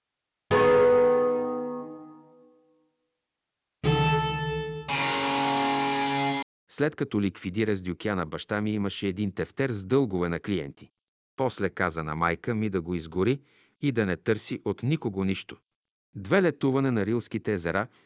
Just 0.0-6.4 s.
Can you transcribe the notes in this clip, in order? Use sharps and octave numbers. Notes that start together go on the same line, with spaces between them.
D#3 B3 G#4
C#2 D#3 A4
C#3 A#4